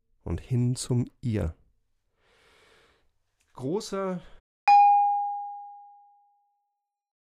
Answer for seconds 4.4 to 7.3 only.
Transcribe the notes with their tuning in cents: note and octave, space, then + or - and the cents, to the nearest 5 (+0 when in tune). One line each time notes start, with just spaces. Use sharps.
G#5 -35